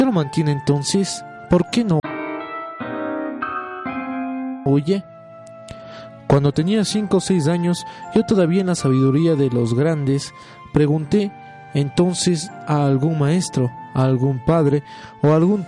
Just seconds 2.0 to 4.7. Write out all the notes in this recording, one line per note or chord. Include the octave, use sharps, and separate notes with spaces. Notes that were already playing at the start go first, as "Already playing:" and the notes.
D#4 E4 G4 A4 A#4
E5
B3 C#4 D#4 G4
F#4 D#6 E6 G6
C4 F5 G5 G#5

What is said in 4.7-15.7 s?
huye? Cuando tenía cinco o seis años, yo todavía en la sabiduría de los grandes, pregunté entonces a algún maestro, a algún padre o a algún